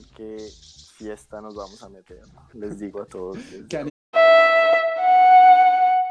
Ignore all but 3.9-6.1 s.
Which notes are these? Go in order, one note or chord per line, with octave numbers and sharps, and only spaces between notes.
E5
F#5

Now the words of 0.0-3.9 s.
Qué fiesta nos vamos a meter. Les digo a todos. Quedan ahora.